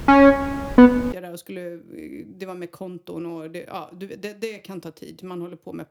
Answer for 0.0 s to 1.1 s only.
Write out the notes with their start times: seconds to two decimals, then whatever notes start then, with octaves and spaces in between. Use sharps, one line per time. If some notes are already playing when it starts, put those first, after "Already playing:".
0.08 C#4
0.78 B3